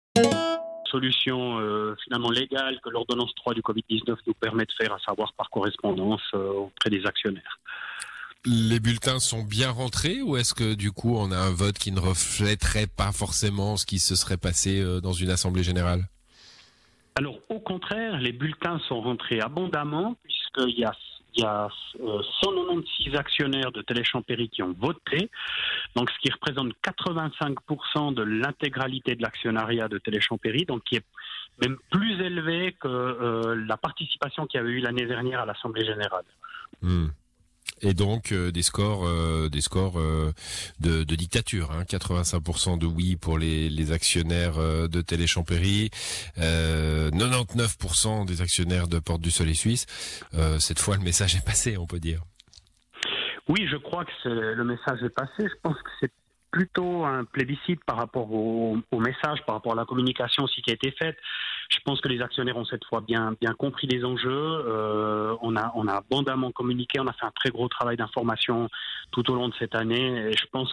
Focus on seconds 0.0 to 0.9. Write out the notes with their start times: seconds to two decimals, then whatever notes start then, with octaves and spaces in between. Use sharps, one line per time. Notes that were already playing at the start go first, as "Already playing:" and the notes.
0.16 A#3
0.24 C#4
0.31 E4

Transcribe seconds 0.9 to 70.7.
solution euh, finalement légale que l'ordonnance 3 du Covid-19 nous permet de faire, à savoir par correspondance euh, auprès des actionnaires. Les bulletins sont bien rentrés ou est-ce que du coup on a un vote qui ne reflèterait pas forcément ce qui se serait passé dans une assemblée générale? Alors, au contraire, les bulletins sont rentrés abondamment, puisqu'il y a, il y a euh, 196 actionnaires de Téléchampéry qui ont voté, donc ce qui représente 85% de l'intégralité de l'actionnariat de Téléchampéry, donc qui est même plus élevé que euh, la participation qu'il y avait eu l'année dernière à l'Assemblée générale. Hmm et donc euh, des scores euh, des scores euh, de, de, dictature hein, 85% de oui pour les, les actionnaires euh, de Téléchampéry 99% des actionnaires de Porte du Soleil Suisse. Cette fois le message est passé on peut dire. Oui je crois que le message est passé. Je pense que c'est plutôt un plébiscite par rapport au, au, message, par rapport à la communication aussi qui a été faite. Je pense que les actionnaires ont cette fois bien bien compris les enjeux. Euh, on a on a abondamment communiqué, on a fait un très gros travail d'information tout au long de cette année. Et je pense